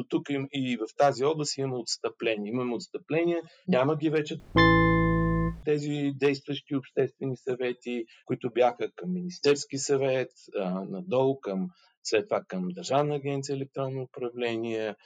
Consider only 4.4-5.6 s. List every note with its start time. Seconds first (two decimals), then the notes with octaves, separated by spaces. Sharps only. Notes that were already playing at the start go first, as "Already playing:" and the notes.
4.55 A1 E3 C6 A6 C7